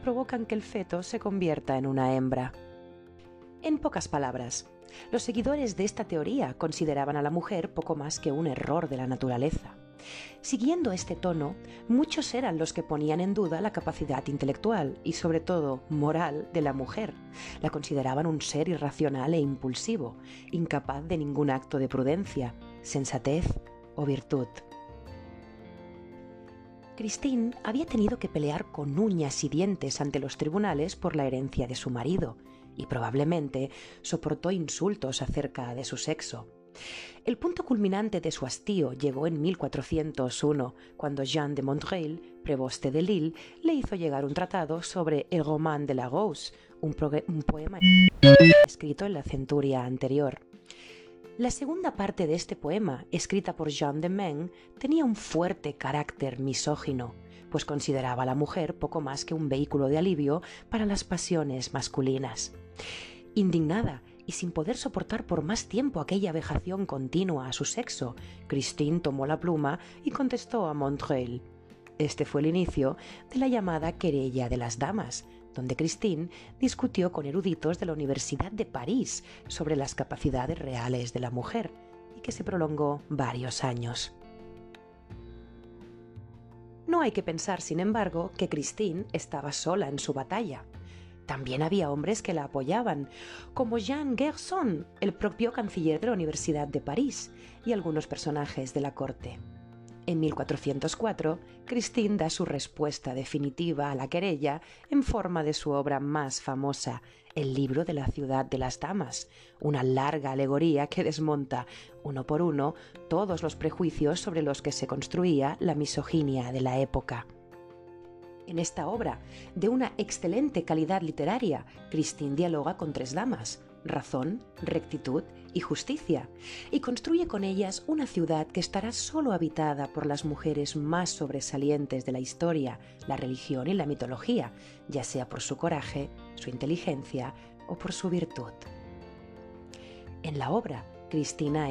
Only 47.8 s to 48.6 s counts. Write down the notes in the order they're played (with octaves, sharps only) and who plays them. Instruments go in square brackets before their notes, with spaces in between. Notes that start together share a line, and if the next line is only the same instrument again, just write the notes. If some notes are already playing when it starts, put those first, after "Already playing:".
Already playing: [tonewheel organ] F#3
[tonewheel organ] C#3 C#4 [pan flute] C#5
[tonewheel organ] E3 E4
[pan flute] D5